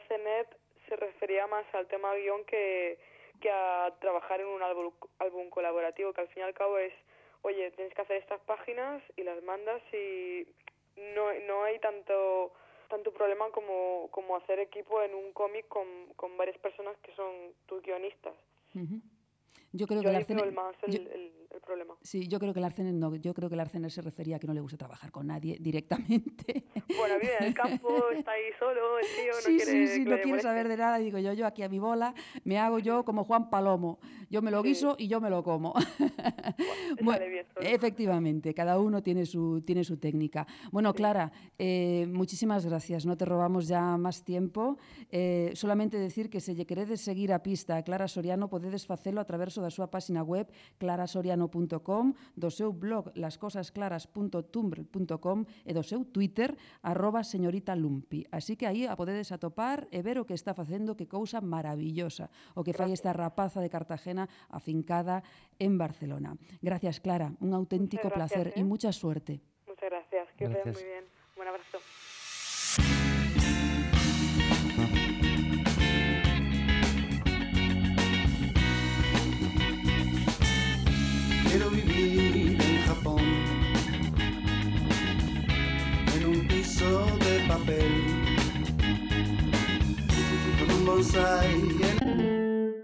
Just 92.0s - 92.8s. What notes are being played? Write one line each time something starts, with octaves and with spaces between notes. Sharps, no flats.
C4
A#3
F3
A3